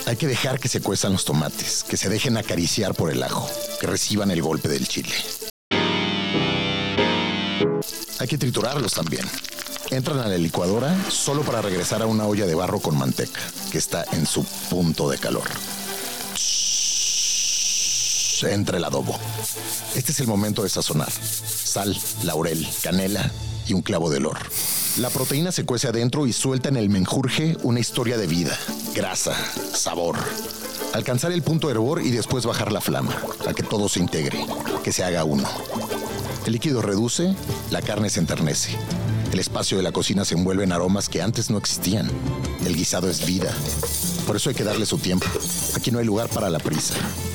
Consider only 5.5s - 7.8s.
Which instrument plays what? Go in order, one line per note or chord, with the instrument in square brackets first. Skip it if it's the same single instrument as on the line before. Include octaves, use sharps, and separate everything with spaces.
[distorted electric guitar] G2 [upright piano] C#3 F3 A#3 D#4 G4
[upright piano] C#2 C3 E3
[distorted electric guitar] G2 [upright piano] F3 A#3 D#4 G#4 C5
[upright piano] C#3 E3 G#3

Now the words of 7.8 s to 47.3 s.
Hay que triturarlos también. Entran a la licuadora solo para regresar a una olla de barro con manteca, que está en su punto de calor. Entra el adobo. Este es el momento de sazonar. Sal, laurel, canela y un clavo de olor. La proteína se cuece adentro y suelta en el menjurje una historia de vida, grasa, sabor. Alcanzar el punto de hervor y después bajar la flama, a que todo se integre, que se haga uno. El líquido reduce, la carne se enternece. El espacio de la cocina se envuelve en aromas que antes no existían. El guisado es vida. Por eso hay que darle su tiempo. Aquí no hay lugar para la prisa.